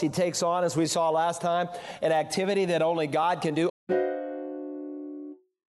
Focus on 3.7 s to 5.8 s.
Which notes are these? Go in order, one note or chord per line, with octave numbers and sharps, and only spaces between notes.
D4 F#4 B4 C5 D#5 F5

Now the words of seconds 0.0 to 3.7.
He takes on, as we saw last time, an activity that only God can do.